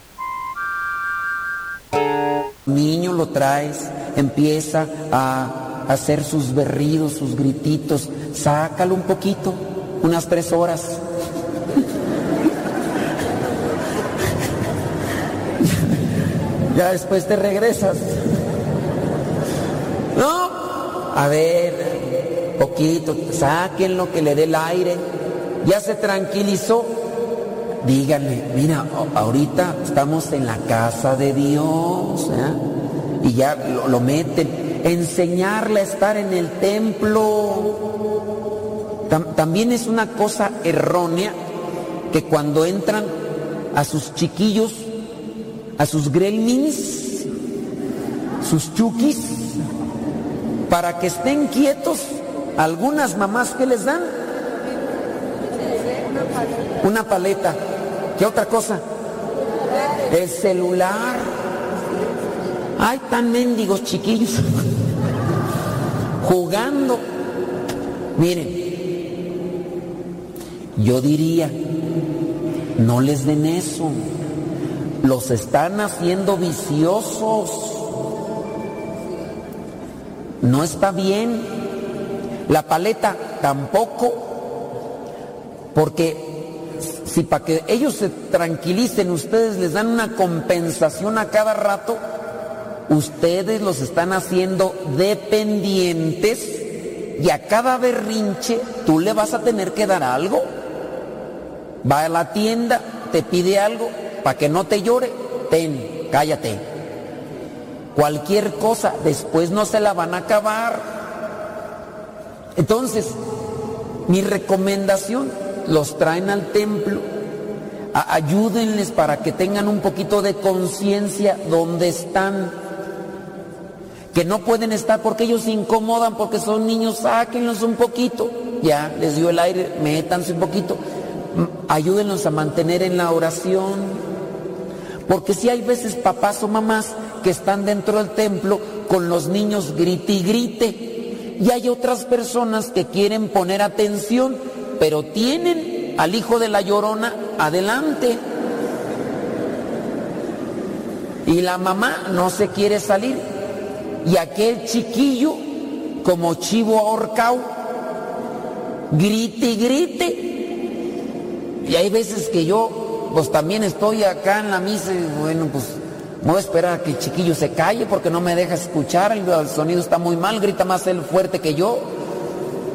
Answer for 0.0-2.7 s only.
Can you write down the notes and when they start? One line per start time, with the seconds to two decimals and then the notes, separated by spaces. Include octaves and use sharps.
0.18 B5 C6
0.55 D6 F6 G6
1.93 D3 G#4 A4 G#5 A#5